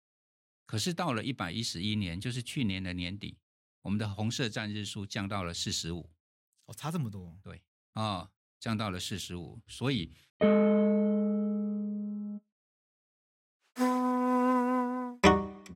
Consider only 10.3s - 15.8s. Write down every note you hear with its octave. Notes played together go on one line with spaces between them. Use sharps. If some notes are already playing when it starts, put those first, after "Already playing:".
G#3 A4 D#5
B3
G3 D#4 F#4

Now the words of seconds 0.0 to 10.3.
可是到了一百一十一年，就是去年的年底。我们的红色占日数降到了四十五，哦，差这么多，对啊、哦，降到了四十五，所以